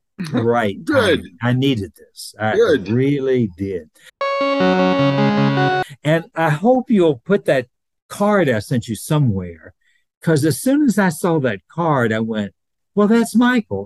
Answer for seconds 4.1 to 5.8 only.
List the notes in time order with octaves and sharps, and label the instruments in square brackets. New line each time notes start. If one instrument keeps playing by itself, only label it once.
[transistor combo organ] C#5
C#4
F#3
C#4
C#3
G#3
C#3
F#4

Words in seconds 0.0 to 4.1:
right Good. Time. I needed this. I Good. really did.